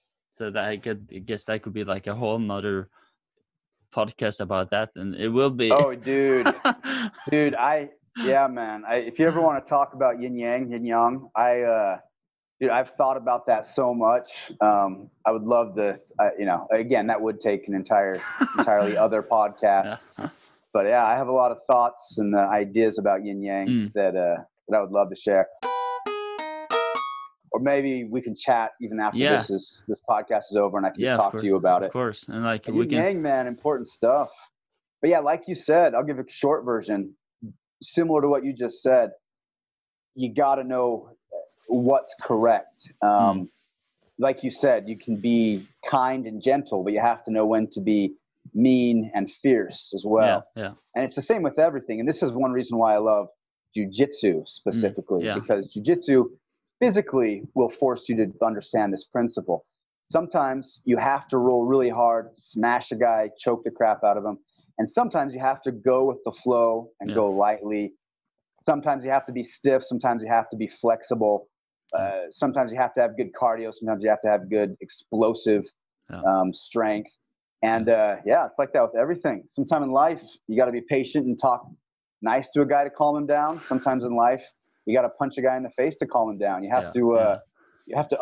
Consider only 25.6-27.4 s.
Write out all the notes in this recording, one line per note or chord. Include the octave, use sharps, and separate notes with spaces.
B4 G5
G#4
D#4
A#4 D#5 E5 D#6
C#6 D#6